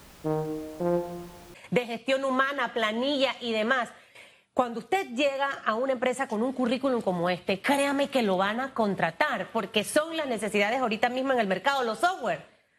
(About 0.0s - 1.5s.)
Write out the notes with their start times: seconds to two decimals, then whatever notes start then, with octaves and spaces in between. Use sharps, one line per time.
0.25 D#3
0.80 F3